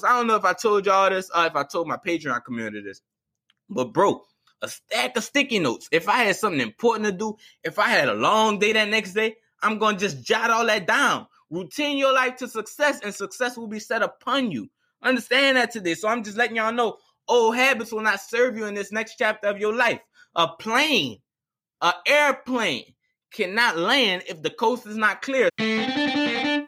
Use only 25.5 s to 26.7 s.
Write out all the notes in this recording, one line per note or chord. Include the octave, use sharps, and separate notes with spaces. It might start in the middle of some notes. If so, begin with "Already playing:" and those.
A3
C4
C4
D4
C4
D4
A#3
C4
D4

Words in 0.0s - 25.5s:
I don't know if I told y'all this or if I told my Patreon community this, but bro, a stack of sticky notes. If I had something important to do, if I had a long day that next day, I'm going to just jot all that down. Routine your life to success, and success will be set upon you. Understand that today. So I'm just letting y'all know old habits will not serve you in this next chapter of your life. A plane, an airplane cannot land if the coast is not clear.